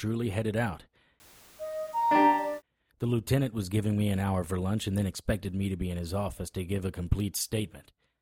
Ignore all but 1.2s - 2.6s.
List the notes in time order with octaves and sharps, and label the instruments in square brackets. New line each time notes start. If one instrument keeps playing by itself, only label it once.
[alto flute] D#5
A#5
[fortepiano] D4 G4
[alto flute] D5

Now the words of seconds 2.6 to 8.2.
The lieutenant was giving me an hour for lunch and then expected me to be in his office to give a complete statement.